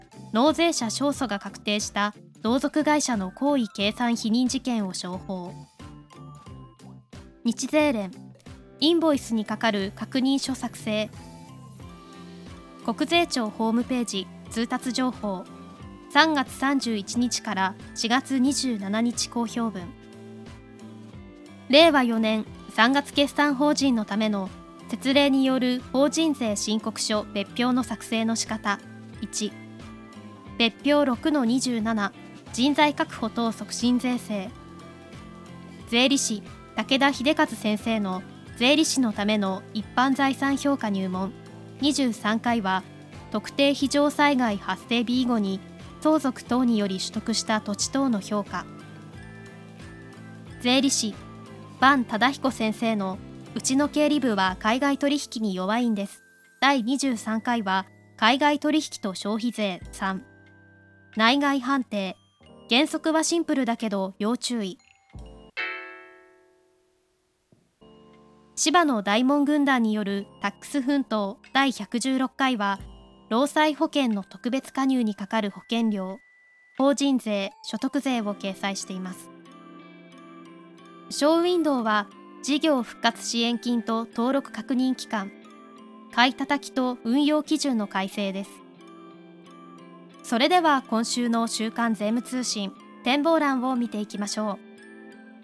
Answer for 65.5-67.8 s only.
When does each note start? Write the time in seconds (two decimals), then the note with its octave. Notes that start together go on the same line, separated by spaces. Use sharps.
65.57 E4 F#4 A4 C5